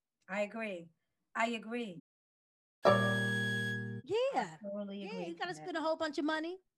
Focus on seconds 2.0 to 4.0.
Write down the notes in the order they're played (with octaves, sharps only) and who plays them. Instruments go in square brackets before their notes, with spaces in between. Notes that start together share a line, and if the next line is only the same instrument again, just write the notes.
[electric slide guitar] A#2 G3 A#4 [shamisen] C#5 D5 E5 [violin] G#6